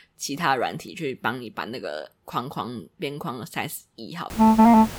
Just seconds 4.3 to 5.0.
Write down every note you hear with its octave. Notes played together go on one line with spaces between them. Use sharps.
A3
A3
A#3
A3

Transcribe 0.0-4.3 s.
其他软体去帮你把那个框框边框的 size 一好。